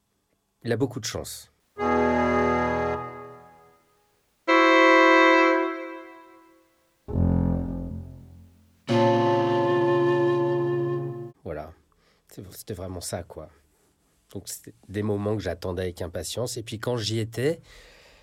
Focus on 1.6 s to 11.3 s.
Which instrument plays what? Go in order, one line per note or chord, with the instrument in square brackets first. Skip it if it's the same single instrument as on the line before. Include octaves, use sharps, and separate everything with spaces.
[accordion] E2 B2 G#4
[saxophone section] E4 F#4 C5
[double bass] F1
[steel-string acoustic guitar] A#2 [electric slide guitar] C#3 C4 [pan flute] F4 [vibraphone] C#5 A5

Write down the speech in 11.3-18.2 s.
Voilà. C'était vraiment ça, quoi. Donc, c'était des moments que j'attendais avec impatience. Et puis, quand j'y étais,